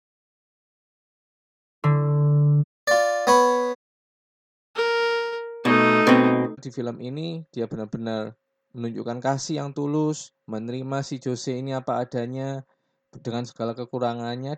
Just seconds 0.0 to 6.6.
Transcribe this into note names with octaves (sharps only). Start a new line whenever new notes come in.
D3
F4 D5
B3 C#5 B5
A#4
B2 A3 D#4
B2 C4